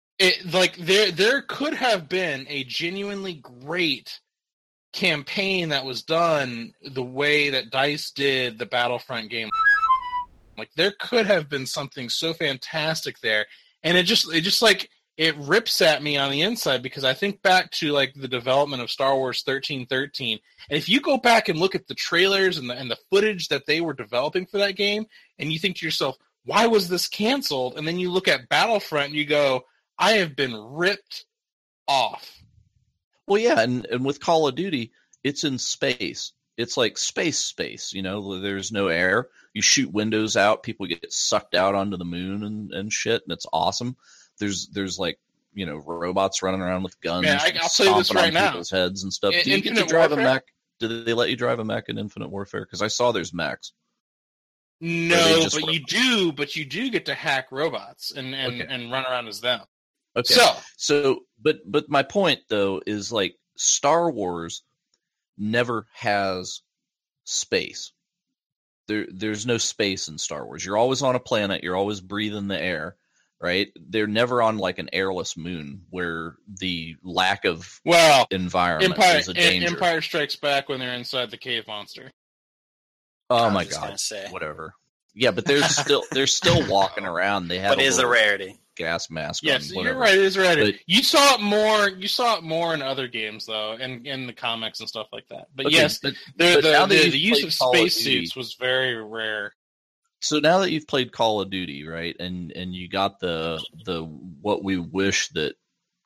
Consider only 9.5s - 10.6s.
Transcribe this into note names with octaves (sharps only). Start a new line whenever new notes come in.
E6
G#6
E6
C6
B5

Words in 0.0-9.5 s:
it like there there could have been a genuinely great campaign that was done the way that Dice did the Battlefront game.